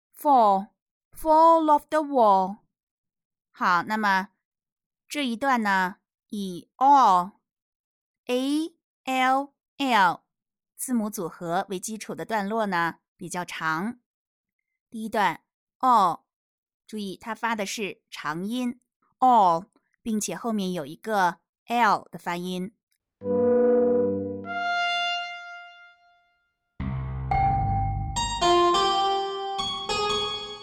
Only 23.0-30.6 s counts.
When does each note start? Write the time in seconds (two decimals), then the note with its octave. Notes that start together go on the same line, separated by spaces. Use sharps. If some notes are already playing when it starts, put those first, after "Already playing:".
23.23 G2 A#3 B4
24.47 F5
26.80 C2
27.31 G#1 D2 G5
28.16 A#5
28.42 F4
28.74 G4
29.59 C#6
29.89 G#4
30.09 C#6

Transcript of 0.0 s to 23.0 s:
fall. Fall off the wall. 好，那么这一段呢，以 all a L L 字母组合为基础的段落呢比较长。第一段 all，注意它发的是长音 all，并且后面有一个 L 的发音